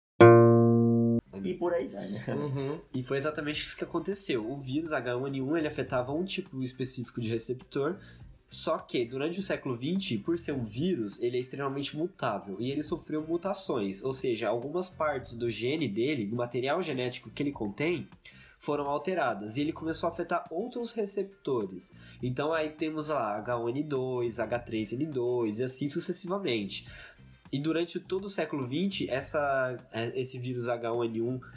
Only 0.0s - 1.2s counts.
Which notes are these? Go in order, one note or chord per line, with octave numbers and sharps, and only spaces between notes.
A#2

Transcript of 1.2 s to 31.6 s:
e por aí vai, né? Uhum. E foi exatamente isso que aconteceu. O vírus H1N1 ele afetava um tipo específico de receptor, só que durante o século XX, por ser um vírus, ele é extremamente mutável e ele sofreu mutações, ou seja, algumas partes do gene dele, do material genético que ele contém, foram alteradas e ele começou a afetar outros receptores. Então aí temos lá H1N2, H3N2 e assim sucessivamente. E durante todo o século XX, essa, é, esse vírus H1N1